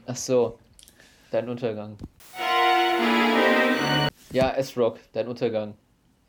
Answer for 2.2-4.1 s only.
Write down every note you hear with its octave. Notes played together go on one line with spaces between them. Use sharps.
F4 A#4 E5 F#5
A#3 D4 E4 G#4 A4 F5
B3 C4 D#4 G4 A#4 C5
D2 D3 F#3 D#4 A#4 F#6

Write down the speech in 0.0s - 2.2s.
Ach so, dein Untergang.